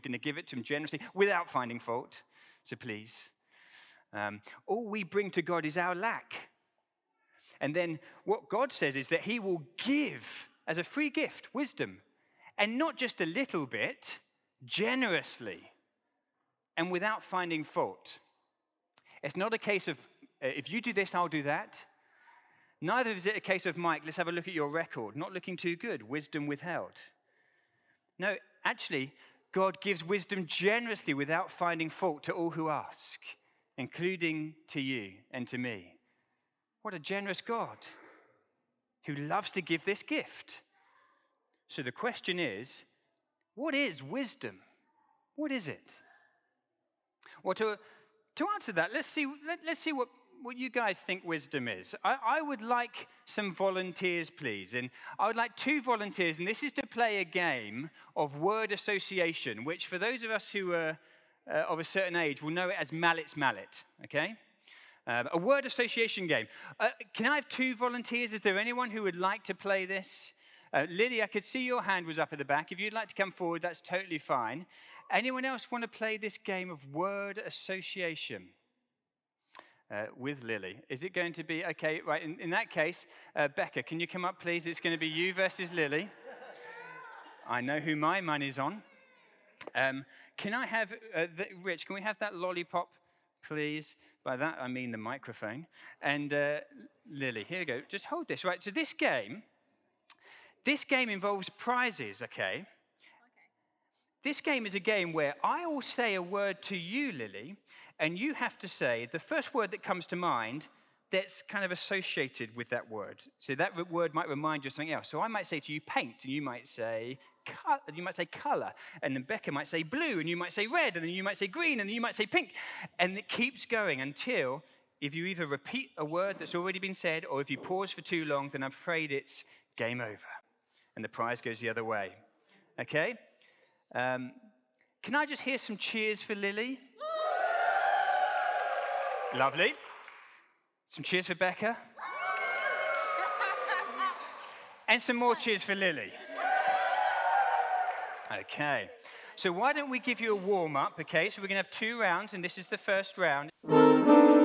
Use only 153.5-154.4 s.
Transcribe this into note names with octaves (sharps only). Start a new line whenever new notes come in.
D#3 C4 A4 A#4
B3 C4 D4 D#4 A4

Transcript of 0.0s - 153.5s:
going to give it to him generously without finding fault. So please. Um, all we bring to God is our lack. And then what God says is that he will give as a free gift wisdom, and not just a little bit, generously and without finding fault. It's not a case of uh, if you do this, I'll do that. Neither is it a case of, Mike, let's have a look at your record. Not looking too good, wisdom withheld. No, actually, God gives wisdom generously without finding fault to all who ask, including to you and to me. What a generous God who loves to give this gift. So the question is what is wisdom? What is it? Well, to, to answer that, let's see, let, us see what what you guys think wisdom is. I, I, would like some volunteers, please. And I would like two volunteers, and this is to play a game of word association, which for those of us who are uh, of a certain age will know it as Mallett's Mallet, okay? Um, a word association game. Uh, can I have two volunteers? Is there anyone who would like to play this? Uh, Lily, I could see your hand was up at the back. If you'd like to come forward, that's totally fine. Anyone else want to play this game of word association? uh, with Lily. Is it going to be, okay, right, in, in that case, uh, Becca, can you come up, please? It's going to be you versus Lily. I know who my money's on. Um, can I have, uh, the, Rich, can we have that lollipop, please? By that, I mean the microphone. And uh, Lily, here we go. Just hold this, right? So this game, this game involves prizes, okay? This game is a game where I will say a word to you, Lily, and you have to say the first word that comes to mind that's kind of associated with that word. So that word might remind you of something else. So I might say to you paint, and you might say you might say color, and then Becca might say blue, and you might say red, and then you might say green, and then you might say pink, and it keeps going until if you either repeat a word that's already been said, or if you pause for too long, then I'm afraid it's game over, and the prize goes the other way. Okay? Um, can I just hear some cheers for Lily? Lovely. Some cheers for Becca. and some more cheers for Lily. Okay. So, why don't we give you a warm up, okay? So, we're going to have two rounds, and this is the first round.